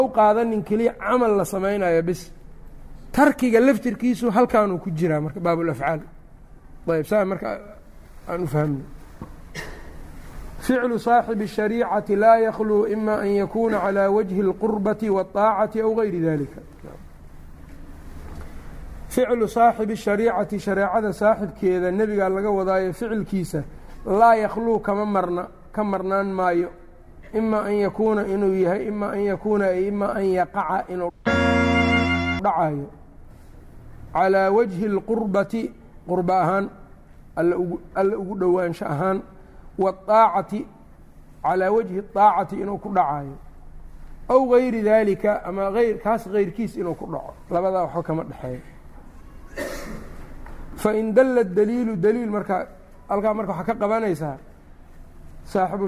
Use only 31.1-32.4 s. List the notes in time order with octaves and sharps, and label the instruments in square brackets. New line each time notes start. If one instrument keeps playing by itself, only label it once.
[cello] F2 F5 [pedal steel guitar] A#3 C#5 F6